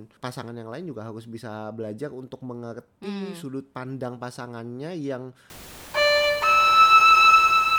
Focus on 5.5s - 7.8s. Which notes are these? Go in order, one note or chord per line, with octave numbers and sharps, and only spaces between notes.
D5
E6